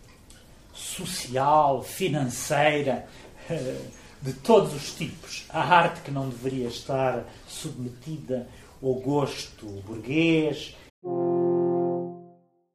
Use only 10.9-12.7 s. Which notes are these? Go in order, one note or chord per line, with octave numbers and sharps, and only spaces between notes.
C3 F3 F4